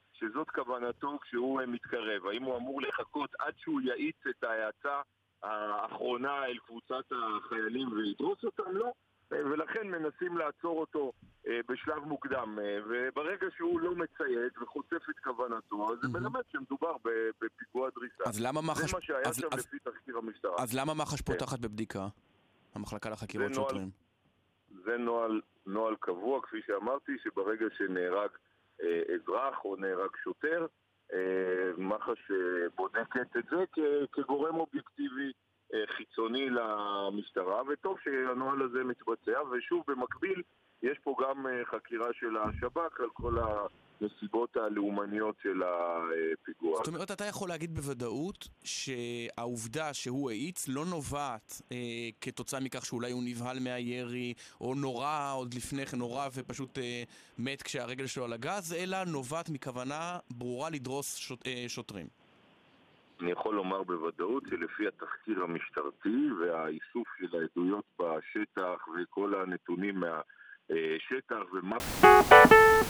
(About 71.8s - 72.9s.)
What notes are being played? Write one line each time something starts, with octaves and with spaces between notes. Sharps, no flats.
F#4 G#4
A4 B4 D5 F#5 G5
A4